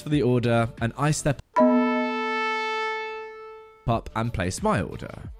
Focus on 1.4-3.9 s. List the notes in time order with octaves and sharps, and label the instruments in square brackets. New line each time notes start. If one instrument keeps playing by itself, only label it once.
[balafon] B3 D#5 B5 [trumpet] A4